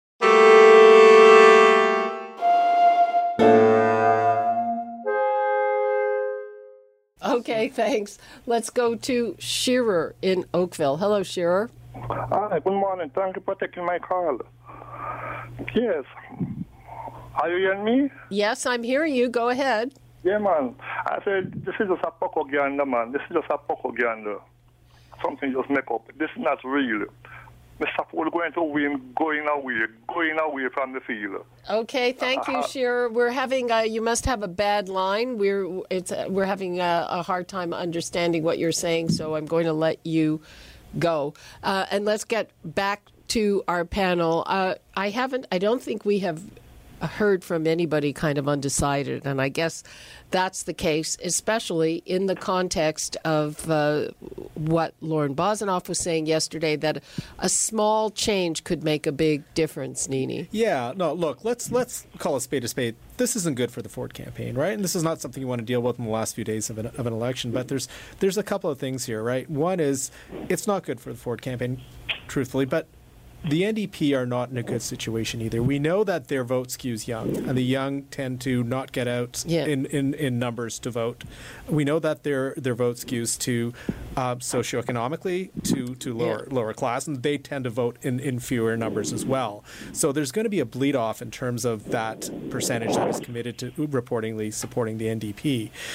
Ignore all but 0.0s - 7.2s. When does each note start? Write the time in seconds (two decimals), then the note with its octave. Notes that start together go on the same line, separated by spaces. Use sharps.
0.22 G3 A3 A#3 F#4 G4 A4
2.41 F5
3.39 A2 A#3 D4 F4 A4 F5
5.06 G#4 C5